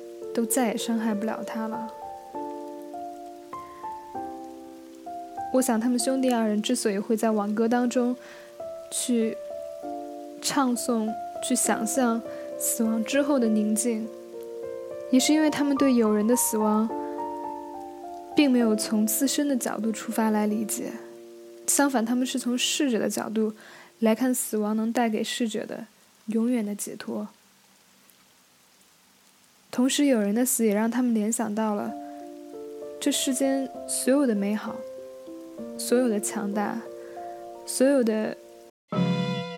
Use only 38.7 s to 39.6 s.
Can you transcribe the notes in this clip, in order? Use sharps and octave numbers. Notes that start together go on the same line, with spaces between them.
C#3 F3 F#3 G#3 B4 F5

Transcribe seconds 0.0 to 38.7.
都再也伤害不了他了。我想他们兄弟二人之所以会在挽歌当中，去唱诵、去想象死亡之后的宁静。也是因为他们对友人的死亡，并没有从自身的角度出发来理解，相反，他们是从逝者的角度来看死亡能带给逝者的永远的解脱。同时，友人的死也让他们联想到了这世间所有的美好，所有的强大，所有的